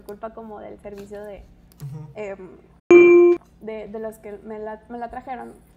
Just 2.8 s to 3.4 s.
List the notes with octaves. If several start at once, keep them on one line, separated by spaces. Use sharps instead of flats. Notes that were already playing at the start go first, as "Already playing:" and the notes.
F4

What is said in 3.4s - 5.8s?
de, de, los que me la, me la trajeron.